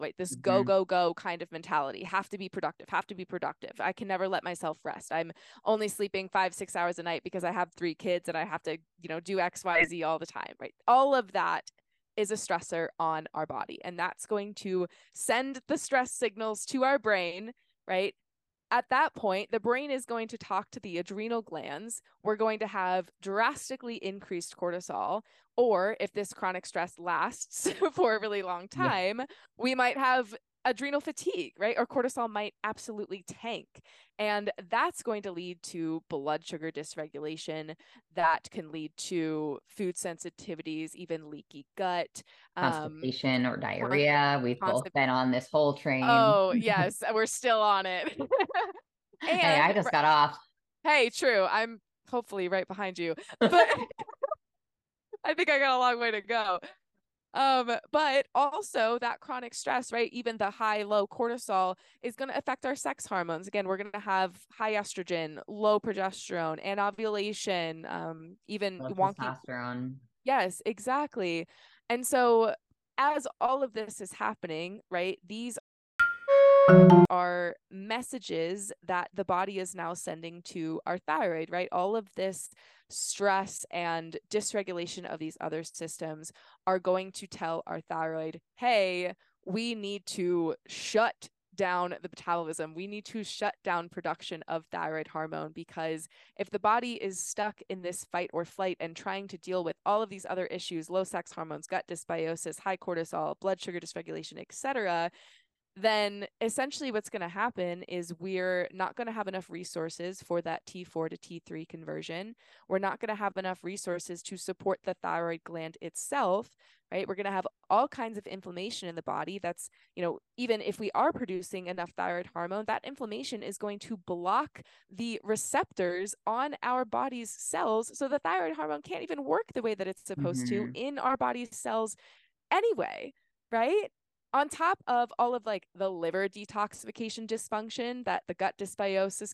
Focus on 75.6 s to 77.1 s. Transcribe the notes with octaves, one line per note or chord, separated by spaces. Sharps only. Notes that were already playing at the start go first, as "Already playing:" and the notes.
F6
C#5
E3 F#3 F#4
F4 A5